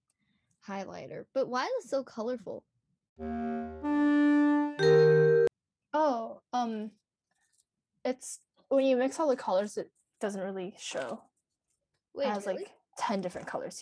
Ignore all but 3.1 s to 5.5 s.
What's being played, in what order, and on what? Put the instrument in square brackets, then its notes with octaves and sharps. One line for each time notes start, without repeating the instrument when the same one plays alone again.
[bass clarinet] D#2
D4
[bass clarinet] D#3 [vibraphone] G4 A#4